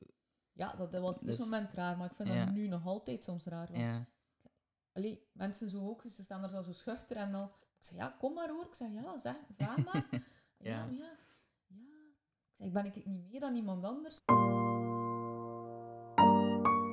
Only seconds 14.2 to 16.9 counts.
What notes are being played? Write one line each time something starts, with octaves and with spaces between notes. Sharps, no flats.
A#2 G3 A#3 C6
G2 G3 A#3 A#5
C#6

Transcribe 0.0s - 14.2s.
Ja, dat, dat was op Dus- dit moment raar, maar ik vind Ja. dat nu nog altijd soms raar. Want, Ja. allee, mensen zo ook, ze staan er zo, schuchter en dan... Ik zeg, ja, kom maar hoor. Ik zeg, ja, zeg, vraag maar. ja, Ja. maar ja, ja. Ik ben ik niet meer dan iemand anders?